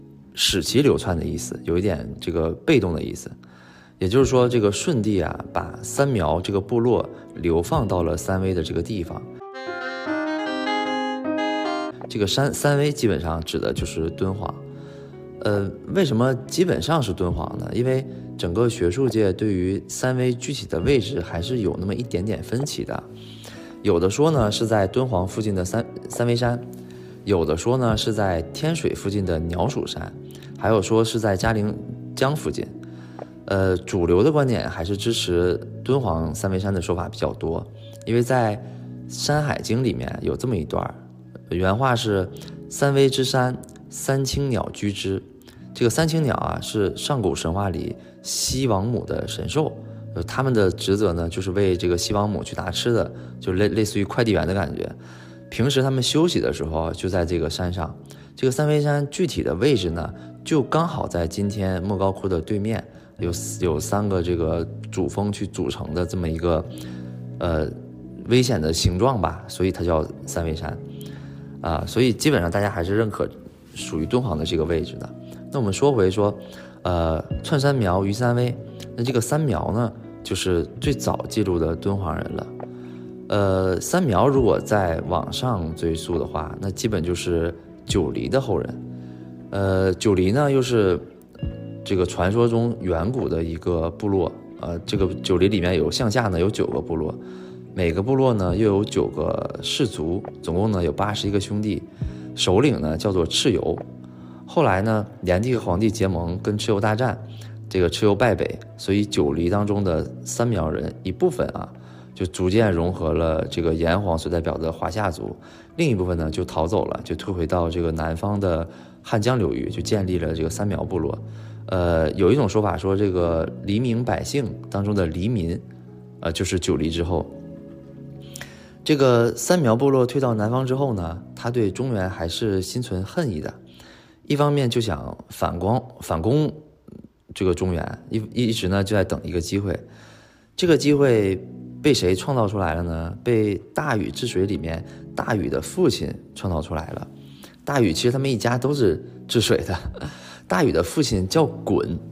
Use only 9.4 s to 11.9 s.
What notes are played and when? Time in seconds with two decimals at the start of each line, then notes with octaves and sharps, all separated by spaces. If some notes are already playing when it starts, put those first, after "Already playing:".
Already playing: G4
9.54 C4
9.67 F4
9.80 C4
10.06 D4 D#4
10.26 D#4
10.38 G#4
10.46 C4 G4
10.66 G#4
10.85 C4 G#4
11.24 D#4
11.38 G#4
11.64 F4 G4